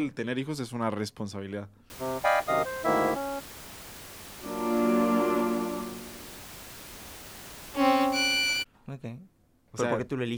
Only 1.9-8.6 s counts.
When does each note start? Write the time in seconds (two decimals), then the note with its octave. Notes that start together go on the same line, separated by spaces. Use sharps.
2.00 C3
2.24 D5 D#5 F5 G5 G#5 B5
2.48 F#2 C3 D#3 D#5 F5 D#6
2.65 C5
2.84 D2 G#2 D#3 A#3 E4 E5
3.15 C#4
4.45 F#3 A#3 D4 F4
7.75 C4 C#4
8.14 F#6 D7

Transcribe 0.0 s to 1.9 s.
el tener hijos es una responsabilidad.